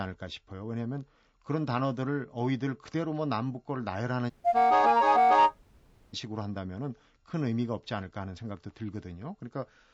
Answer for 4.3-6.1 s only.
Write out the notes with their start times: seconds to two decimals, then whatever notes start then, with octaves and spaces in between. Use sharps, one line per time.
4.45 F5
4.54 A#3 F#5
4.70 D#4 G#4 C#5
4.84 A#3 G#5
4.95 A#5
5.01 D#4 G#4 C#5 G#5
5.15 A#3 F#5
5.30 D#4 G#4 C#5
5.37 A#5